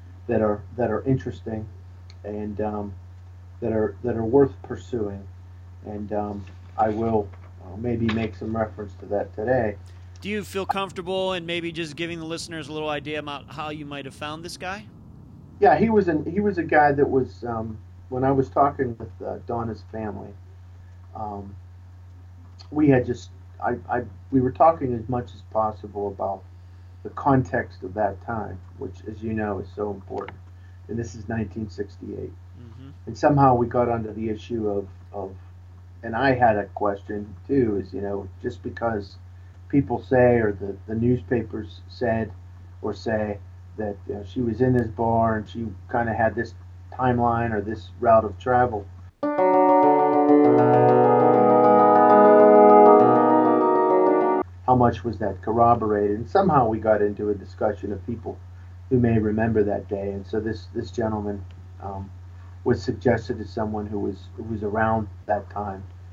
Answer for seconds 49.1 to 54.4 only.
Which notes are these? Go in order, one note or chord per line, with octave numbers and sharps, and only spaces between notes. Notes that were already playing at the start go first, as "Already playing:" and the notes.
D4
F#3
F#3
F#3
D3
D4
D3
D3
B2
B2
B2
B2
G#4
D#3
G#3
D#4
G#3
B3
B3
G#3
G#3
G#3
G#3
G#4
A#3
B2
B2
D#4
A#3
D#4
D#4
F#3
D4
A#3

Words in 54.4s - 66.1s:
how much was that corroborated? And somehow we got into a discussion of people who may remember that day. And so this, this gentleman um, was suggested as someone who was, who was around that time